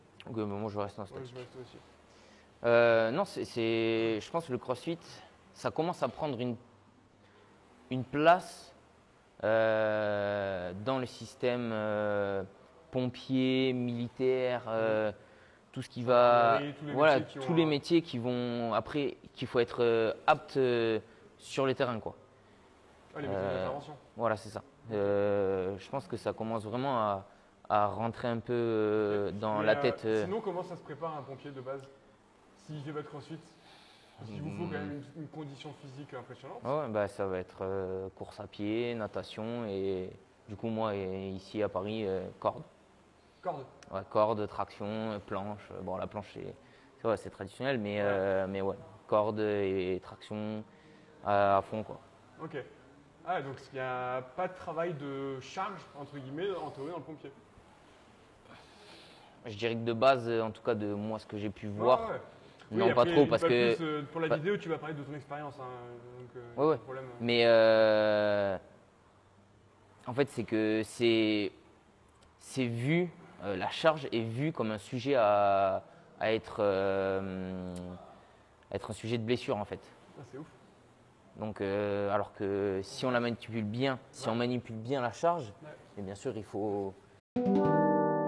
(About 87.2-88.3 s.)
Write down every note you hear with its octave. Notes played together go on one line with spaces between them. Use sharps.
B3
G3
D4
D#3